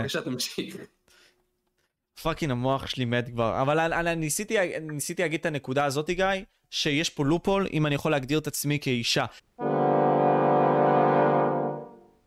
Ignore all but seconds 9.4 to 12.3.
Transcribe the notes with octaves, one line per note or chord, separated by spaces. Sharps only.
D3 F3 G3 A#3 B3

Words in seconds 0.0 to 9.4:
בבקשה תמשיך. fucking המוח שלי מת כבר אבל אני, אני ניסיתי ניסיתי להגיד את הנקודה הזאת גיא שיש פה loophole אם אני יכול להגדיר את עצמי כאישה